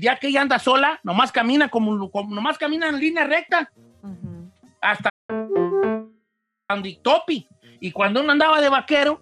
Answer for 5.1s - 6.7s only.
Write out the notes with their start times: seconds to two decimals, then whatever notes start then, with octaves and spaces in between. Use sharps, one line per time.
5.29 A3
5.49 G4
5.56 F3
5.70 G4
5.83 A3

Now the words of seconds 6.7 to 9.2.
donde topi. Y cuando uno andaba de vaquero,